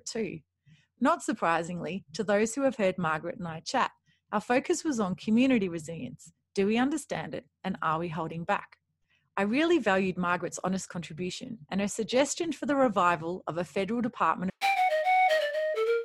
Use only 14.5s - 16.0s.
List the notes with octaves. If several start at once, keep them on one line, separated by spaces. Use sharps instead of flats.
G5
F#5
D#5
F#5
D#5
D5
D#5
A4
A#4